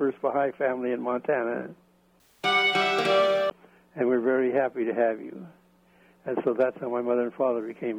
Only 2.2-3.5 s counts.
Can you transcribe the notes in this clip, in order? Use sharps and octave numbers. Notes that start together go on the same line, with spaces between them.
G3 F#5
G3 E5
A#3
G3 D5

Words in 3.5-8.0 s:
and we're very happy to have you. And so that's how my mother and father became